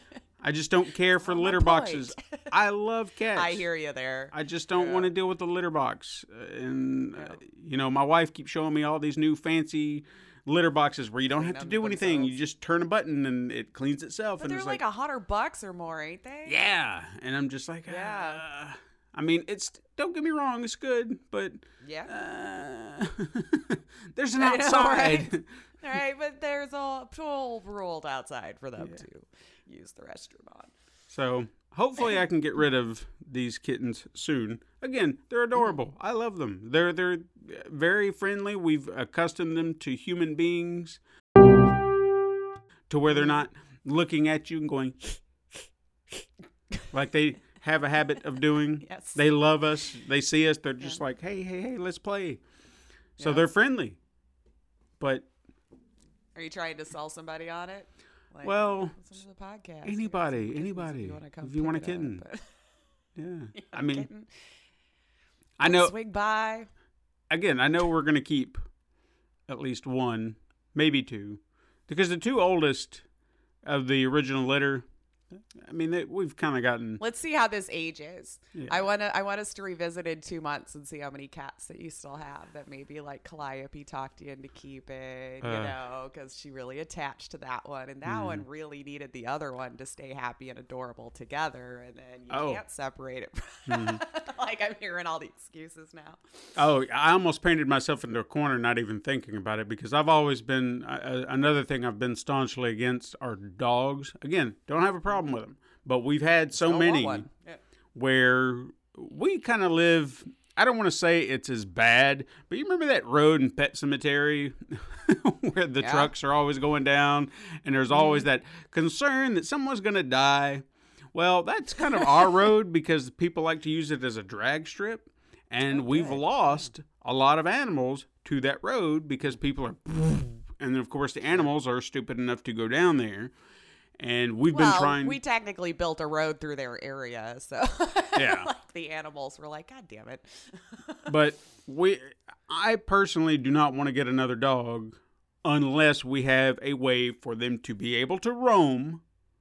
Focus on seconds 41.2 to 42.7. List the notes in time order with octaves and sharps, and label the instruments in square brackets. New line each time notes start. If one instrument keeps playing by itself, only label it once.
[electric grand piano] C2 B2 G3 G4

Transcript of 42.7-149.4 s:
to where they're not looking at you and going like they have a habit of doing. Yes. They love us. They see us. They're just like, hey, hey, hey, let's play. So Yeah. they're friendly. But Are you trying to sell somebody on it? Like, well, listen to the podcast. anybody, If anybody, you want to come if you want a kitten. up, yeah. I mean, I know. swing by. again, I know we're going to keep at least one, maybe two, because the two oldest of the original litter, I mean, they, we've kind of gotten. Let's see how this ages. I want to. I want us to revisit in two months and see how many cats that you still have. That maybe like Calliope talked you into keeping, you Uh. know, because she really attached to that one, and that Mm-hmm. one really needed the other one to stay happy and adorable together. And then you Oh. can't separate it. Mm-hmm. like I'm hearing all the excuses now. Oh, I almost painted myself into a corner, not even thinking about it, because I've always been uh, another thing I've been staunchly against are dogs. Again, don't have a problem with them, but we've had so many. Yeah. where we kind of live. I don't want to say it's as bad, but you remember that road in Pet Sematary where the Yeah. trucks are always going down and there's always that concern that someone's going to die. Well, that's kind of our road because people like to use it as a drag strip. And we've lost a lot of animals to that road because people are. And then, of course, the animals are stupid enough to go down there. And we've Well, been trying. we technically built a road through their area, so Yeah. like the animals were like, "God damn it!" but we I personally do not want to get another dog unless we have a way for them to be able to roam